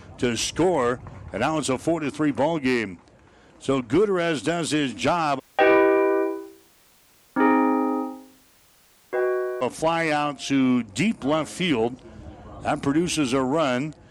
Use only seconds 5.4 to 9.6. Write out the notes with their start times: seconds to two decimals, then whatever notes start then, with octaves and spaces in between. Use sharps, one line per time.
5.59 E4 G4 B4 D#5 G5
7.36 C4 D#4 G#4
9.13 F#4 B4 D#5 G5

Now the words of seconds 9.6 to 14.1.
A fly out to deep left field. That produces a run.